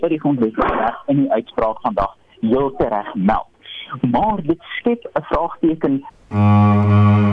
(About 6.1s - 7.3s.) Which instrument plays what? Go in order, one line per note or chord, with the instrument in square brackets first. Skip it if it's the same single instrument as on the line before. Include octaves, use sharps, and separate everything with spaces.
[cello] G#2
G#2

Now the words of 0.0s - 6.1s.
wat die grondwet in die uitspraak vandag heel reg meld maar dit skep 'n vraagteken